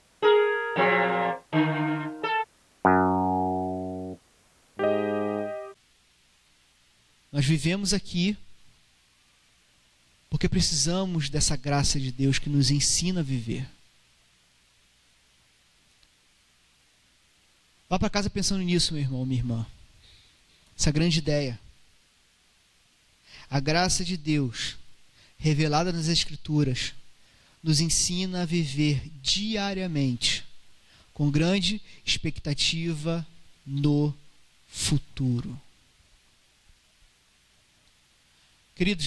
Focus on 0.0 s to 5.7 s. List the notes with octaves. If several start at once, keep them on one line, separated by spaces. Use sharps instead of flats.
G#4 A#4
A#2 F3 C4
D3
A4
F#2
G#2 G4 D#5